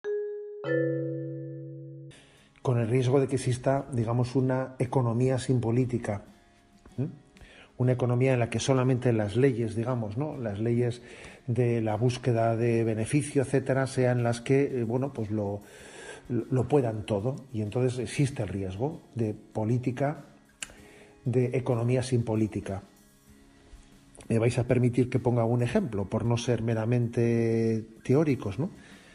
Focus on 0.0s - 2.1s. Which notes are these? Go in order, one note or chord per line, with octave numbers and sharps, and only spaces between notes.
G#4
C#3 E4 B4 C5 A6